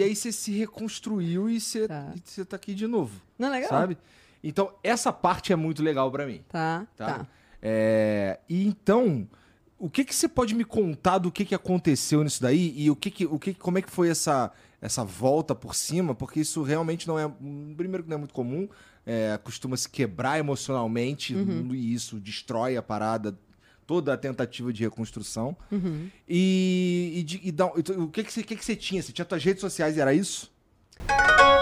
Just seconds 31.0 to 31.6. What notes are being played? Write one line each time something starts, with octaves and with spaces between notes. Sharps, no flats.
C#4 G#5
F#5
F#4 D#5
C#4 C#5 F#5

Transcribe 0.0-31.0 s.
aí você se reconstruiu e você Tá. e você tá aqui de novo. Não é legal? Sabe? Então, essa parte é muito legal pra mim. Tá, Tá? tá. É, e então, o que que você pode me contar do que que aconteceu nisso daí e o que que, o que como é que foi essa essa volta por cima? Porque isso realmente não é primeiro que não é muito comum, é, costuma se quebrar emocionalmente e isso destrói a parada toda a tentativa de reconstrução. E, e, de- e dá- e tu- o que que, você, que que você tinha? Você tinha suas redes sociais e era isso?